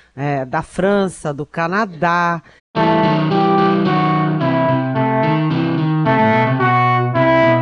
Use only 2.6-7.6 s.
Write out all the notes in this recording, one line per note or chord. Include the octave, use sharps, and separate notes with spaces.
E3 G3 A3
D#3 F#3
E3 G3 G4
E3 G3
D#3 F#3 F#4
C3 E3 E4
C3
C3 A3
D#3
C3 E3
D#3
C3 A3
A2
B2
C3
B2 F#4
C3 E4
B2